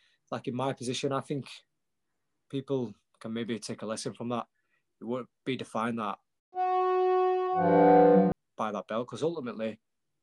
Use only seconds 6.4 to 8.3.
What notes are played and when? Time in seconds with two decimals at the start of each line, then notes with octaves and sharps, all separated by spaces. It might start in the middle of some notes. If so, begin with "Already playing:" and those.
6.55 F#4
7.55 G2 F3 F#5
8.13 F#3